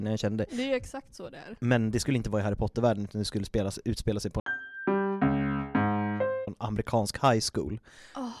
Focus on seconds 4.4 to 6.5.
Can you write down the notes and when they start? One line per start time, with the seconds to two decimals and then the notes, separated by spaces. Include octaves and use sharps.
4.46 G6
4.87 G3
5.22 C#2
5.75 G#2
6.20 C5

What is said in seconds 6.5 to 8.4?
en amerikansk high school. Åh.